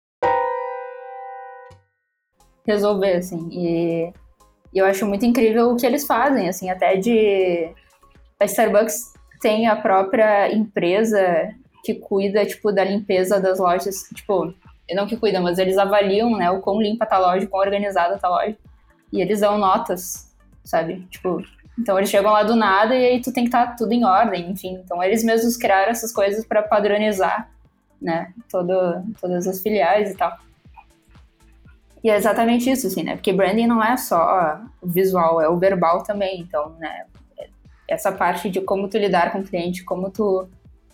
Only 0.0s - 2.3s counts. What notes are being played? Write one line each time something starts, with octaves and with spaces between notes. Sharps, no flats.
B4 C5 G5 A#5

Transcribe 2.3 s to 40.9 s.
resolver, assim. E, e eu acho muito incrível o que eles fazem, assim, até de... A Starbucks tem a própria empresa que cuida, tipo, da limpeza das lojas, tipo, não que cuida, mas eles avaliam, né, o quão limpa tá a loja, quão organizada tá a loja. E eles dão notas sabe? Tipo, então eles chegam lá do nada e aí tu tem que estar tá tudo em ordem, enfim. Então eles mesmos criaram essas coisas para padronizar, né? Todo, todas as filiais e tal. E é exatamente isso, assim, né? Porque branding não é só o visual, é o verbal também. Então, né? Essa parte de como tu lidar com o cliente, como tu